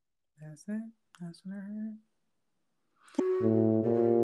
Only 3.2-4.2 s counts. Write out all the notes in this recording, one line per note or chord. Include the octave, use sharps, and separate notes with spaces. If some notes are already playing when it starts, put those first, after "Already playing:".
Already playing: F#4
A2
A#2 G4
F#4
G4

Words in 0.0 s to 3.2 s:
That's it. That's what i heard